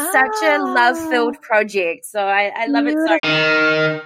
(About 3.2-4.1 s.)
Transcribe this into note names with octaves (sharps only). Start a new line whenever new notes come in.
D#3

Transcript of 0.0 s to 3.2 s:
oh. such a love filled ah. project. So I, I love Beautiful. it